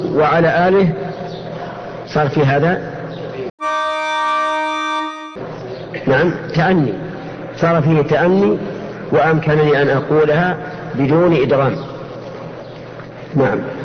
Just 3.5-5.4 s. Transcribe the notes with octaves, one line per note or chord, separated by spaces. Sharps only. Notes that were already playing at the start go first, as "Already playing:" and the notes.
D#4 D6